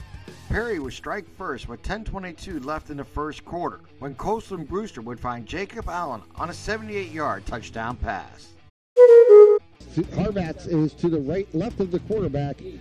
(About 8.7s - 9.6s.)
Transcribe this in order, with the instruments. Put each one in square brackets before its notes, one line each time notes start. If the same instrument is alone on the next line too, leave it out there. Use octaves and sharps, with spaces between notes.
[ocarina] B4
A#4
G#4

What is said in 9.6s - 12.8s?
Harvatz is to the right, left of the quarterback,